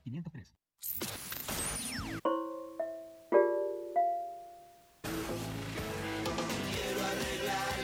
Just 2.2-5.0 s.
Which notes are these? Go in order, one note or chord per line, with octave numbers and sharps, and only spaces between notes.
E4 C5 C#5 C6 C#6
E5
F4 G4 G#4 A#4 D5 A5
F5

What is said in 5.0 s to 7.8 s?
Quiero arreglar